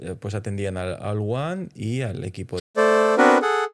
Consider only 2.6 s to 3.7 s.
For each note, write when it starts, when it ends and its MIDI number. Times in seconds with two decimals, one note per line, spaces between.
2.77 3.15 57
2.77 3.15 69
2.77 3.15 72
2.77 3.15 74
3.18 3.38 59
3.18 3.38 60
3.18 3.38 62
3.18 3.38 66
3.18 3.38 70
3.18 3.38 71
3.42 3.64 68
3.42 3.64 69
3.42 3.64 78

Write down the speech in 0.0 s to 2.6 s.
eh, pues atendían al, One y al equipo